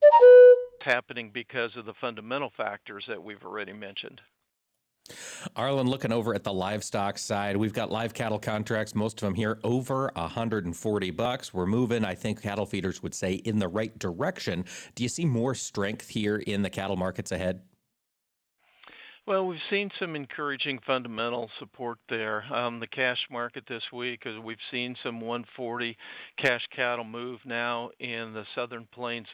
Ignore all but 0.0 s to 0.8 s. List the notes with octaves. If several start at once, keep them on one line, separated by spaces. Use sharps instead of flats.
D5
A#5
B4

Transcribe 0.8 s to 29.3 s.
happening because of the fundamental factors that we've already mentioned. Arlan, looking over at the livestock side, we've got live cattle contracts, most of them here over 140 bucks. We're moving, I think cattle feeders would say, in the right direction. Do you see more strength here in the cattle markets ahead? Well, we've seen some encouraging fundamental support there. Um, the cash market this week, uh, we've seen some 140 cash cattle move now in the Southern Plains